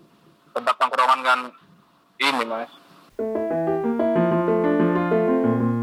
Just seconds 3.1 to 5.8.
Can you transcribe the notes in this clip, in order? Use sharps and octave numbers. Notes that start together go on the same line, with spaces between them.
A3
E4
E3
G4
A#3
E4
F3
F3
A3
D4
F3
F4
A3
C4
A#2
A#2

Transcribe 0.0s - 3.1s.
tempat nongkrongan kan ini mas.